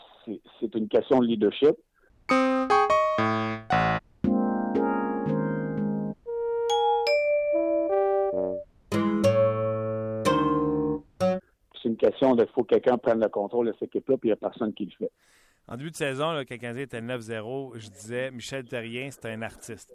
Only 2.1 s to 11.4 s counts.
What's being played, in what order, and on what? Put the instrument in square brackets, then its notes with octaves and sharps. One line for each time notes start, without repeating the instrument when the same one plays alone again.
[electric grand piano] C4 D#6 C#7
G#4 G5 C#6
D#5 C#6
A2
A1 F#5
[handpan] G#3 A#3 C4 D4 F4
C#4 F4 G#4 A#4
D#3 G#3 C4 C#4 A#4 C5
G#3
[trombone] A#4
[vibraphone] G#5
D5
[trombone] E4
G4
F#2
[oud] E3 G#3
A2 C#5
D2 D#3 C5
F#3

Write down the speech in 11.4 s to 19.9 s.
C'est une question de faut que quelqu'un prenne le contrôle de cette équipe-là, puis il n'y a personne qui le fait. En début de saison, là, le Canadien était 9-0, je disais Michel Terrien, c'est un artiste.